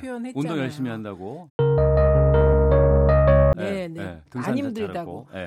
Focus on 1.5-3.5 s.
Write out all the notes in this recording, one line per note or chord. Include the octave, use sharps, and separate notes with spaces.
C#3 A#4
C#2 D#5
C#2 D#5
C#3
C#2 A#4
C#2
C#3 C#5
C#2
C#3 D#5
C#2 C#5